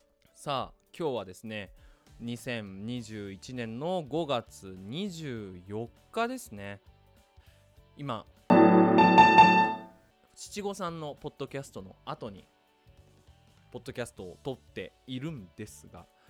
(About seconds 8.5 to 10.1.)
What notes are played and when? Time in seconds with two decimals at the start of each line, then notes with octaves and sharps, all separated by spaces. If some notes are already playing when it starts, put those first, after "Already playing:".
Already playing: A2 F#3 B3 D4 A5
8.98 A5
9.18 A5
9.38 A5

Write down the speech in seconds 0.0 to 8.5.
さあ今日はですね 2021年の5月24日ですね。今